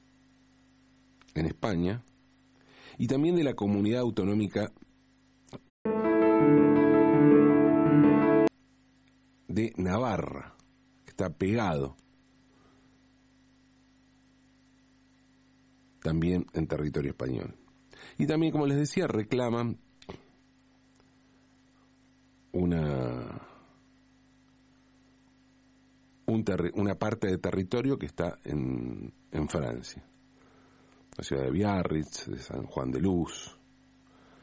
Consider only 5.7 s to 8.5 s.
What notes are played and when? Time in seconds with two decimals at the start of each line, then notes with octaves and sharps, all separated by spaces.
5.85 A3
6.04 E4
6.22 A4
6.40 D3
6.57 A3
6.76 E4
6.94 A4
7.13 D3
7.31 A3
7.49 E4
7.67 A4
7.86 D3
8.04 A3
8.22 E4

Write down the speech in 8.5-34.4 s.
de Navarra, que está pegado también en territorio español. Y también, como les decía, reclaman una, una parte de territorio que está en, en Francia. La ciudad de Biarritz, de San Juan de Luz,